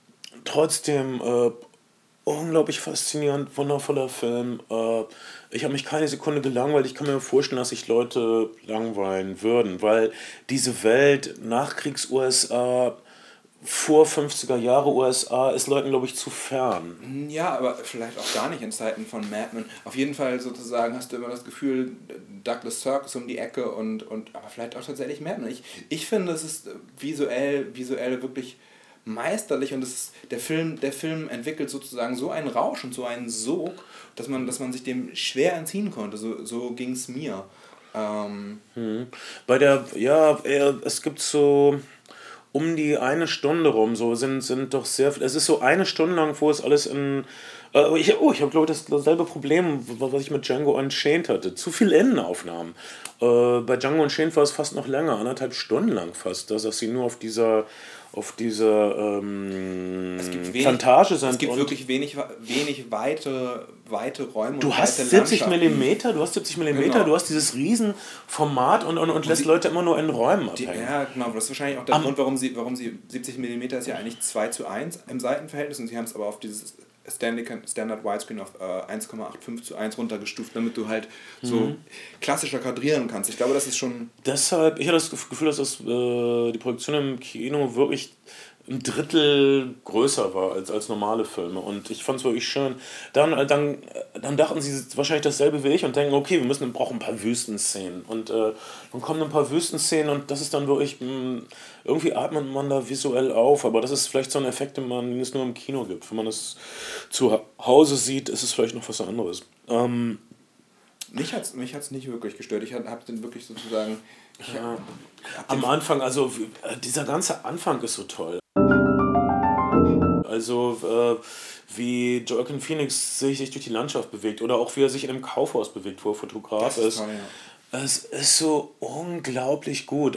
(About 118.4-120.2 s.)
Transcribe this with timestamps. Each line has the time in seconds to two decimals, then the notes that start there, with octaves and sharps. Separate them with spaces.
118.56 E2 C3 G3 D4 E6
118.71 F6
118.86 E6
118.99 D6
119.15 F5
119.29 G5
119.43 A5
119.58 C6
119.72 F1 E2 D3 F3 A#3 E6
120.02 E6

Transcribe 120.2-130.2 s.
Also äh, wie Joaquin Phoenix sich, sich durch die Landschaft bewegt oder auch wie er sich in einem Kaufhaus bewegt, wo er Fotograf Das ist ist. toll, Es ist so unglaublich gut.